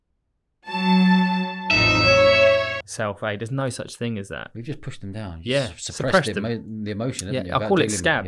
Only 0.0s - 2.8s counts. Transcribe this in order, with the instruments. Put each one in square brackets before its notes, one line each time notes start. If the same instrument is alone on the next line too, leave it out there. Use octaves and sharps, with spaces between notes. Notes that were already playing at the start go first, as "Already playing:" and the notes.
[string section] F#3 A5
[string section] A1 F2 D#4 [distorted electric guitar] E5
[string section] C#5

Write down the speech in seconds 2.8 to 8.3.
self aid. There's no such thing as that. We've just pushed them down. You Yeah, suppressed suppressed the, them. emo- the emotion. Yeah, I call it scabs.